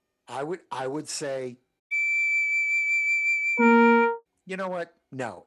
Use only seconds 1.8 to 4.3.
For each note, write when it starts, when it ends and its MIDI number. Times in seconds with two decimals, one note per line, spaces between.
1.91 4.04 98
3.59 4.02 58
3.59 4.14 70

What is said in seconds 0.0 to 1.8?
I would I would say,